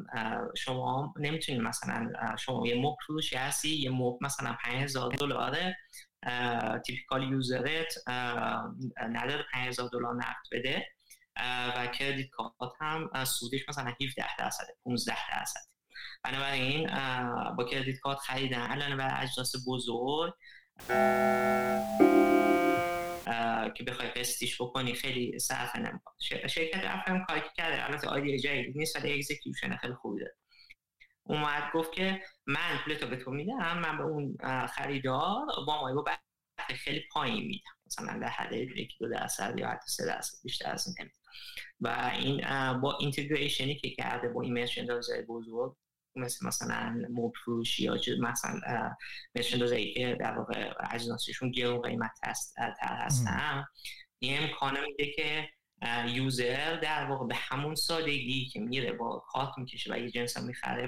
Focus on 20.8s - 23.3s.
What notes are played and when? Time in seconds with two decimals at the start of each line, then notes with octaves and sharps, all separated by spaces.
20.89 B2 G#3 E5 G5
22.00 F3 D4 E4 F#4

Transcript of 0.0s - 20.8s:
شما نمی‌تونید مثلا شما یه موب فروشی هستی یه موب مثلا 5000 دلاره typical user ت نداره 5000 دلار نقد بده. و credit card هم سودش مثلا 17 درصد 15 درصد بنابراین با credit card خریدن الان برای اجناس بزرگ